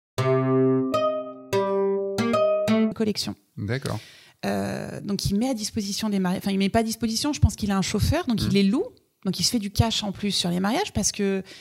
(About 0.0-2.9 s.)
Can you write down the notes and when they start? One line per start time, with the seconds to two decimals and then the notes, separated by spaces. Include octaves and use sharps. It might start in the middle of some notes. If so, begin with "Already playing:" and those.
0.18 C3
0.94 D#5
1.53 G3
2.18 A#3
2.33 D#5
2.68 A3